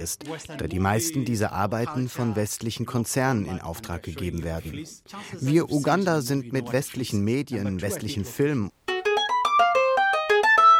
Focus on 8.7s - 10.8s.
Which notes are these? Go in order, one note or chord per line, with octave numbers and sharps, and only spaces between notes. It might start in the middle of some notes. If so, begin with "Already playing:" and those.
F#4
G#4
G#5
B5
D6
F5
C5
G5
D#5
G#4
A5
E5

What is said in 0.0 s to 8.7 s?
ist, da die meisten dieser Arbeiten von westlichen Konzernen in Auftrag gegeben werden. Wir Uganda sind mit westlichen Medien, westlichen Filmen